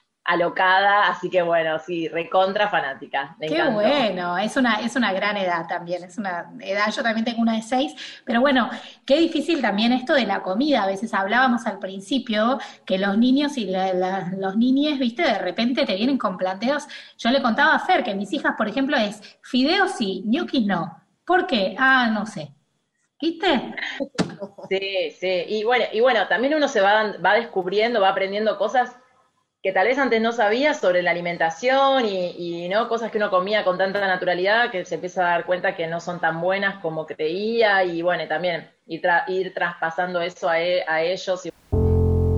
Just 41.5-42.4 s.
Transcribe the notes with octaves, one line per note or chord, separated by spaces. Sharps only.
F1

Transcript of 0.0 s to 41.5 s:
alocada, así que bueno, sí, recontra fanática. Me Qué encantó. bueno, es una, es una gran edad también, es una edad, yo también tengo una de seis, pero bueno, qué difícil también esto de la comida, a veces hablábamos al principio que los niños y la- la- los niñes, viste, de repente te vienen con planteos, yo le contaba a Fer que mis hijas, por ejemplo, es fideos sí, ñoquis no, ¿por qué? Ah, no sé, ¿viste? Sí, sí. Y bueno, y bueno, también uno se va, va descubriendo, va aprendiendo cosas que tal vez antes no sabía sobre la alimentación y, y, no cosas que uno comía con tanta naturalidad que se empieza a dar cuenta que no son tan buenas como creía y bueno, también ir, tra- ir traspasando eso a, e- a ellos y